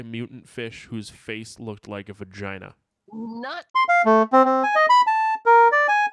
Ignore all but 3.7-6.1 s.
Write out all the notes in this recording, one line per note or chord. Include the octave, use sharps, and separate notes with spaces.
C6
F5
A3
C4
C4
G#5
D#5
B5
A5
A#4
D5
G#5